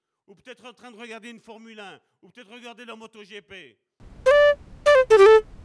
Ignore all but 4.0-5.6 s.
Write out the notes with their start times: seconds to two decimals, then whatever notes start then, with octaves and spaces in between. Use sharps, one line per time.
4.26 C5
4.31 D5
4.86 D5
4.95 C5
5.10 A4
5.18 G4
5.26 A4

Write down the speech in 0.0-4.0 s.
ou peut-être en train de regarder une Formule 1, ou peut-être regarder la MotoGP,